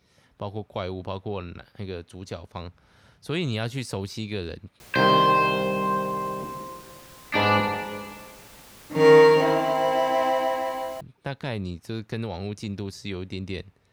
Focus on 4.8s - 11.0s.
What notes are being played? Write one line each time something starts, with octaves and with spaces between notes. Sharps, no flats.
C2 D#3 C5
G#2 D4 D#4 B4
D#3 C#4 A#4
C4 E4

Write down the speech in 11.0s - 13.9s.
大概你这跟网络进度是有一点点